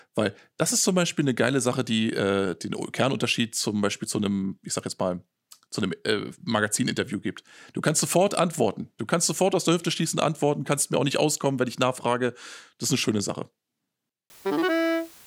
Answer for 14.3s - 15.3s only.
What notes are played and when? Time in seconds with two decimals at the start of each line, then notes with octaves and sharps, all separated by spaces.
14.46 G3
14.51 D3
14.57 E3
14.63 F#4
14.69 E4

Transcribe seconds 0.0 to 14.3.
weil das ist zum Beispiel eine geile Sache, die äh, den Kernunterschied zum Beispiel zu einem, ich sag jetzt mal, zu einem äh, Magazininterview gibt. Du kannst sofort antworten. Du kannst sofort aus der Hüfte schießen antworten, kannst mir auch nicht auskommen, wenn ich nachfrage. Das ist eine schöne Sache.